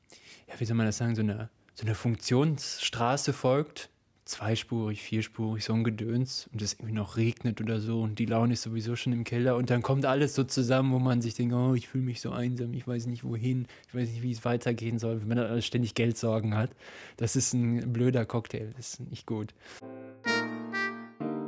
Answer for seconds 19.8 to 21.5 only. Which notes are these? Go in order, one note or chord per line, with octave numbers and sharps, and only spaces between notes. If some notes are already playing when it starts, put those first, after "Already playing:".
Already playing: A2 G3 C4
A#2 A3 D#4 A#4
G4
D3 G3 A#3 D#4